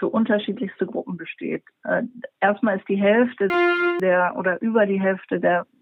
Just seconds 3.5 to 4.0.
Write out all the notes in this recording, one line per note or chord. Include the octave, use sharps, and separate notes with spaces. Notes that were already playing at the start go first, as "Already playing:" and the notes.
Already playing: F4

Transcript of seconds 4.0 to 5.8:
der oder über die Hälfte der